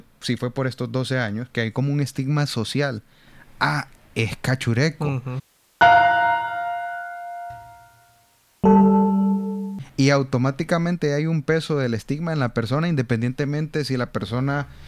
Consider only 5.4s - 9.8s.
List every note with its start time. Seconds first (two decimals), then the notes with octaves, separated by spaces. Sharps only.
5.81 F5 A#5 F#6
8.64 G3 A4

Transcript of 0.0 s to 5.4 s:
si fue por estos 12 años, que hay como un estigma social. Ah, es cachureco.